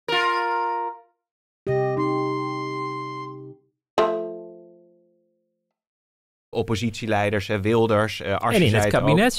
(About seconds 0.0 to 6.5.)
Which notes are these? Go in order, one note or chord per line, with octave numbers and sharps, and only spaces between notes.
F4 A#4
C3 G4 D#5
D#4 C6
F3 A3